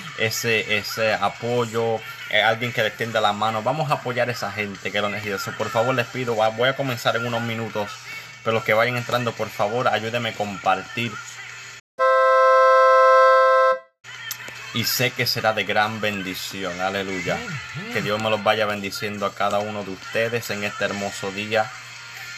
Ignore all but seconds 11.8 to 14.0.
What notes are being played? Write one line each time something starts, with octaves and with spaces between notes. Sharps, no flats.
C5 E5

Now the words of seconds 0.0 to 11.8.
ese, ese apoyo, eh, alguien que les tienda la mano. Vamos a apoyar a esa gente que lo necesita. por favor, les pido, voy a comenzar en unos minutos, pero los que vayan entrando, por favor, ayúdenme a compartir